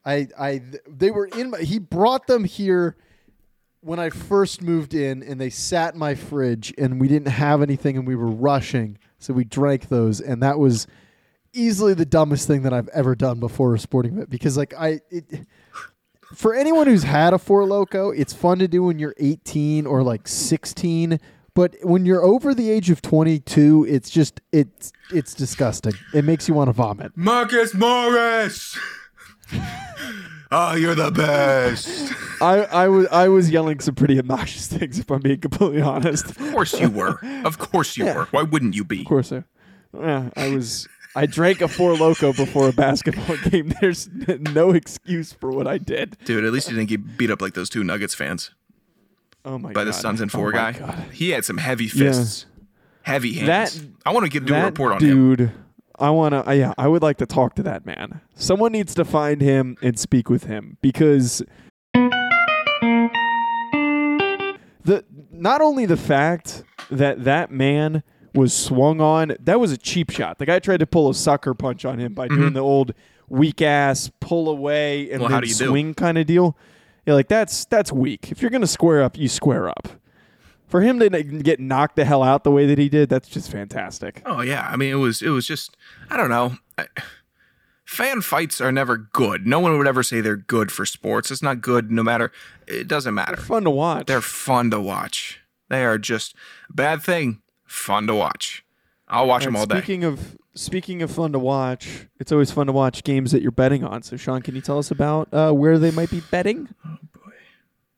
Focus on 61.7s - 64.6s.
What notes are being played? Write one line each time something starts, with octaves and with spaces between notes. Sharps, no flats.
B3
F#5
F5
D#5
D5
A#3
A#5
D4
G4
G4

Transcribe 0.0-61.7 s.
I. I. They were in. My, he brought them here when I first moved in, and they sat in my fridge, and we didn't have anything, and we were rushing, so we drank those, and that was easily the dumbest thing that I've ever done before a sporting event because, like, I. It, for anyone who's had a four loco, it's fun to do when you're 18 or like 16. But when you're over the age of 22, it's just it's it's disgusting. It makes you want to vomit. Marcus Morris. oh, you're the best. I, I was I was yelling some pretty obnoxious things if I'm being completely honest. Of course you were. Of course you were. Why wouldn't you be? Of course, I, yeah, I was. I drank a four loco before a basketball game. There's no excuse for what I did. Dude, at least you didn't get beat up like those two Nuggets fans. Oh my by the God. Suns and Oh four my guy. God. He had some heavy fists, heavy hands. That- I want to get do a report on him. dude. I want to. Yeah, I would like to talk to that man. Someone needs to find him and speak with him because